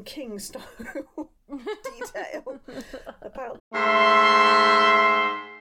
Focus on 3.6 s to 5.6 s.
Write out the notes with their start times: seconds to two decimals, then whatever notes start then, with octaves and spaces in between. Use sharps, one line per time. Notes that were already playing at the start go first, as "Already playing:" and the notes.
3.74 G#2 A3 E5 C6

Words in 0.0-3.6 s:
King style detail about